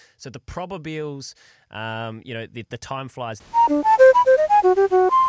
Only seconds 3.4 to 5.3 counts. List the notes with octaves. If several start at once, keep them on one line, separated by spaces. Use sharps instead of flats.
A#5
D4
A5
C5
B5
C5
D#5
G#5
F#4
G4
F#4
C6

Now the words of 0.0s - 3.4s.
So the probables, um, you know, the, the time flies.